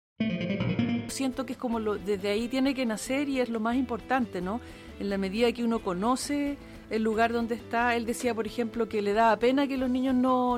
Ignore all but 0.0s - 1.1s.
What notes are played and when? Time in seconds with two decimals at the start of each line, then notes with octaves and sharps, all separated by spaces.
0.19 A#1 A3
0.29 F3
0.40 A2 F3
0.49 G3
0.59 A#1 F3
0.69 D#3
0.78 A2 A#3
0.89 A#3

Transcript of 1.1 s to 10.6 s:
siento que es como lo, desde ahí tiene que nacer y es lo más importante, ¿no? En la medida que uno conoce el lugar donde está, él decía, por ejemplo, que le daba pena que los niños no,